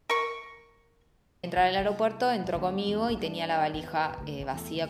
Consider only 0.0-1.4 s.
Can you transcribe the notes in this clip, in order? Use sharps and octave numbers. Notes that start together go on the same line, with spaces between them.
A#4 C#6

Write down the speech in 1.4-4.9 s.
entrar al aeropuerto, entró conmigo y tenía la valija eh, vacía